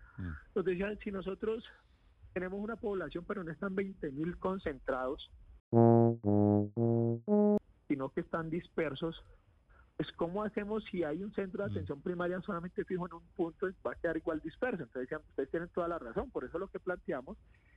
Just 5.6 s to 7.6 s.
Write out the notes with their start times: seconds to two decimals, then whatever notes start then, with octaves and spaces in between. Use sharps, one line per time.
5.72 A#2
6.24 G#2
6.76 A#2
7.28 G#3